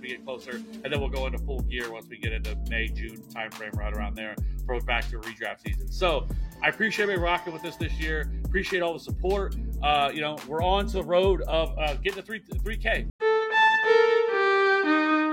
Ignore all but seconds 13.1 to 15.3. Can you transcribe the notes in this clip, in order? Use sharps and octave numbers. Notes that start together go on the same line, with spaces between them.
A4
A5
A4 A#4
G4
D#4